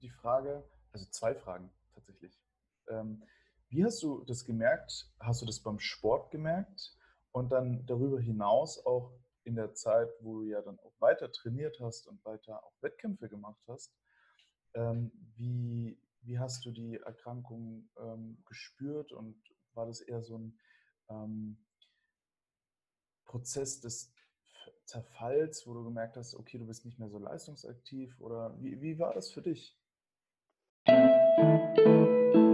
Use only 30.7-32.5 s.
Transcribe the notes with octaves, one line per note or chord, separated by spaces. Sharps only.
B2 A3 C4 E5
D#3 A3 E4
A4
D#3 A3 E4 B4
A3 E4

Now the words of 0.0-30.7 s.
die Frage, also zwei Fragen tatsächlich. Ähm, wie hast du das gemerkt? Hast du das beim Sport gemerkt? Und dann darüber hinaus auch in der Zeit, wo du ja dann auch weiter trainiert hast und weiter auch Wettkämpfe gemacht hast, ähm, wie, wie hast du die Erkrankung ähm, gespürt und war das eher so ein ähm, Prozess des Zerfalls, wo du gemerkt hast, okay, du bist nicht mehr so leistungsaktiv oder wie, wie war das für dich?